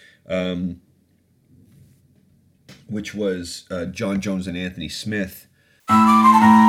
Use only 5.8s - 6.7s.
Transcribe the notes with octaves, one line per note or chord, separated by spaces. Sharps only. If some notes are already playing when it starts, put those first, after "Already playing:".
A2 E6
D6
C6
A5
A2 A#5